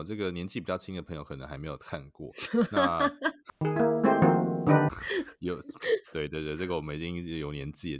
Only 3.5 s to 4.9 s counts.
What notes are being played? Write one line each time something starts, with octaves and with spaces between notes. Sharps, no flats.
D#3 G#4
A#3 E4
G#3 A3 C4 E4 G4 C5
D#3 F3 A#3 C4 F#4 C5
D3 D#3 D4 D#4 G4 B4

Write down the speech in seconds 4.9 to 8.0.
有，对对对，这个我们已经有年纪了。